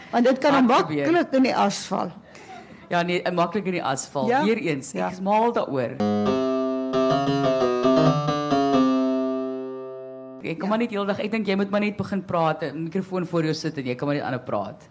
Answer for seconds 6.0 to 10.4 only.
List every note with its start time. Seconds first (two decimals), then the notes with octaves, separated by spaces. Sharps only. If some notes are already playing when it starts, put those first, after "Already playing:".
Already playing: G#2
6.26 C3
6.93 C3
7.10 C#3
7.27 C#3
7.44 C3
7.60 B2
7.83 C3
7.97 D#3
8.06 D3
8.28 D3
8.51 C#3
8.73 C3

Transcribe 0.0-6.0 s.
Want dit kan maklik in die as val. Ja nee, maklik in die asfalt. Ja. Weer eens, ek Ja. is mal daaroor.